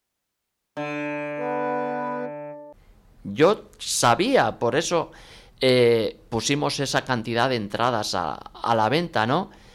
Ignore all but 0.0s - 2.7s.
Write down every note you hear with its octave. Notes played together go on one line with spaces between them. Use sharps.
D3
B3 B4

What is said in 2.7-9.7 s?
Yo sabía, por eso eh, pusimos esa cantidad de entradas a, a la venta, ¿no?